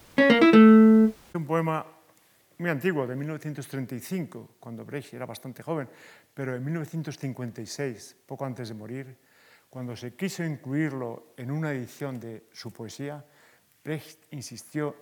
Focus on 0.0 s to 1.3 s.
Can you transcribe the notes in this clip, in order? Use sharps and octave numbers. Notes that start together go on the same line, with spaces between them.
C#4
A#3
E4
A3